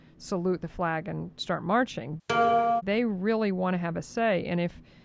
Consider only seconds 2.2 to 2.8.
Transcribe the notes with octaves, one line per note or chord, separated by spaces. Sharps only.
A#3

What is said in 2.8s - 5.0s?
They really want to have a say, and if